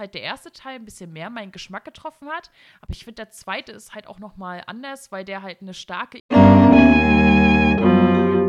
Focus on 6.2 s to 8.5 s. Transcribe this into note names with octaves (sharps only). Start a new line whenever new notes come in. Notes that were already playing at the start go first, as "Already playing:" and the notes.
G2 A#3 B3 C#4 D4 E5
D#2 G#5
G3
F#2 B2 F3
G4